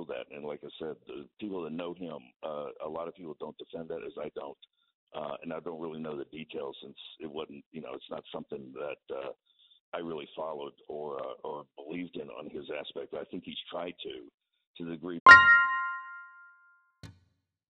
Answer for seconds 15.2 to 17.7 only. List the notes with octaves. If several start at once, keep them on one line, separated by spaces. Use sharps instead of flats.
C6 F6 A#6